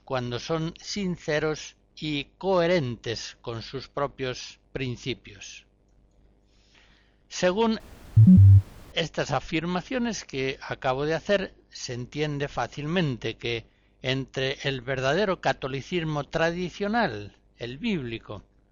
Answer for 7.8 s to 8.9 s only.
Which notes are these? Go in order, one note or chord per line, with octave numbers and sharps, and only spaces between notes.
A2
F#3
G2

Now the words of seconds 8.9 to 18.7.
estas afirmaciones que acabo de hacer, se entiende fácilmente que entre el verdadero catolicismo tradicional, el bíblico,